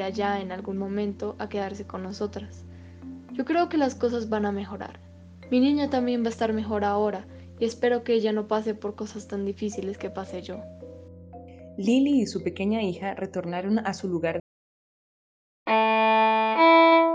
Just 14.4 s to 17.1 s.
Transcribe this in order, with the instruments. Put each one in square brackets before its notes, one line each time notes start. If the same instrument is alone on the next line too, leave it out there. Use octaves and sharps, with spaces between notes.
[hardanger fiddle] A3
E4